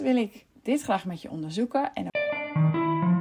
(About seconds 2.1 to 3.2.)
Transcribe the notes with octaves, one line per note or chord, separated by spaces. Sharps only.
D5
D4
D#3
E4
F3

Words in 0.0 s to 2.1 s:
wil ik dit graag met je onderzoeken. En